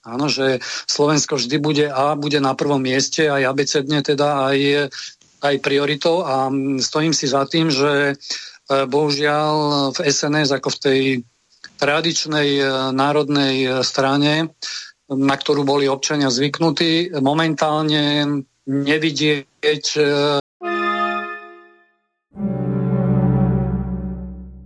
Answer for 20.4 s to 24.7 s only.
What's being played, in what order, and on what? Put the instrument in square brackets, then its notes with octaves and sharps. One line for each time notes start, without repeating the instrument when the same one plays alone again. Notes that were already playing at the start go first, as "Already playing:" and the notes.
[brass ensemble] G#3 F4 [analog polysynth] D#6 A6
[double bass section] C2 D3 F#3 G3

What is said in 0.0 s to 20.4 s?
Áno, že Slovensko vždy bude A, bude na prvom mieste, aj abecedne teda, aj, aj prioritou a stojím si za tým, že e, bohužiaľ v SNS ako v tej tradičnej e, národnej e, strane, na ktorú boli občania zvyknutí, momentálne nevidieť